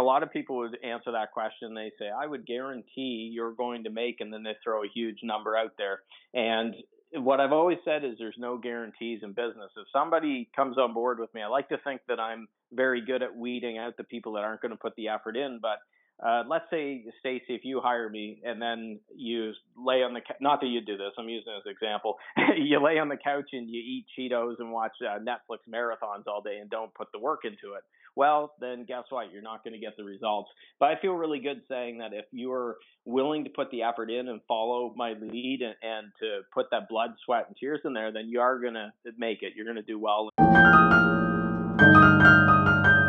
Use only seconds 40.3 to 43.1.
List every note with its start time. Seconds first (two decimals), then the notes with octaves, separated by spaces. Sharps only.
40.38 A1 A2 F3 A#3 G5
40.55 G6
40.65 F6
40.73 D#6
40.91 F6
41.79 G2 D3 A3 D#4 G6
41.95 D#6
42.02 F6
42.20 G6
42.25 F6
42.48 D#6
42.66 F6
42.84 G6